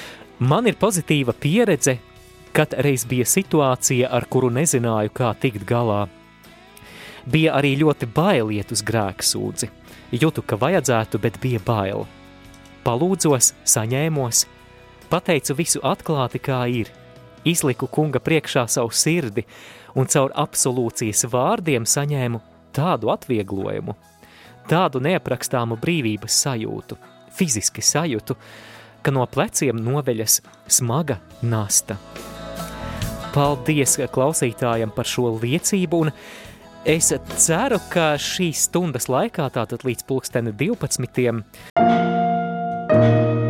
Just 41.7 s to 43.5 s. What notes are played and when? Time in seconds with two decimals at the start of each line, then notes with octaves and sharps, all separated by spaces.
41.77 F3 A#3 F4 F5
42.89 A#2 A#3 D#4 D#5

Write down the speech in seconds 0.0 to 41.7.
Man ir pozitīva pieredze kad reiz bija situācija, ar kuru nezināju, kā tikt galā. Bija arī ļoti bail iet uz grēksūdzi. Jūtu, ka vajadzētu, bet bija bail. Palūdzos, saņēmos, pateicu visu atklāti, kā ir, izliku kunga priekšā savu sirdi un caur absolūcijas vārdiem saņēmu tādu atvieglojumu, tādu neaprakstāmu brīvības sajūtu, fiziski sajūtu, ka no pleciem noveļas smaga nasta. Paldies klausītājiem par šo liecību, es ceru, ka šīs stundas laikā, tātad līdz pulksteni 12.